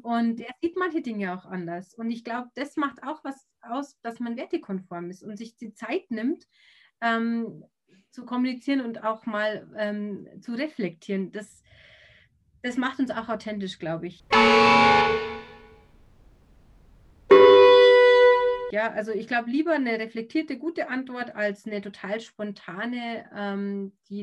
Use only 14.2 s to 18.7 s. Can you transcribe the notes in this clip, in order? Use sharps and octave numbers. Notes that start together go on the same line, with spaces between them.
A#3 G#4 A4 B4 C#5
G4 B4